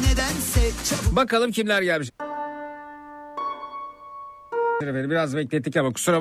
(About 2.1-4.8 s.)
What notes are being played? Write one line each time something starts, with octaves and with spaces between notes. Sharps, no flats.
D4
C#6
A#4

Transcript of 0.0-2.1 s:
nedense çabuk Bakalım kimler gelmiş